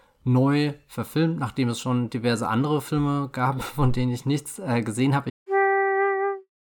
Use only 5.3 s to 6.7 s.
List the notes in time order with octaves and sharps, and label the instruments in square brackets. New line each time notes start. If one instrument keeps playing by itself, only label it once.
[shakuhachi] G4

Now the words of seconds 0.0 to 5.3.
neu verfilmt, nachdem es schon diverse andere Filme gab, von denen ich nichts äh, gesehen habe.